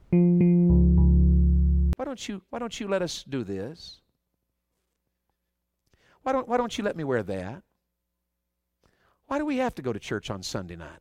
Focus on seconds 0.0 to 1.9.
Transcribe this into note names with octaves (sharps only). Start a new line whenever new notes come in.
F3
F3
C#2
C#2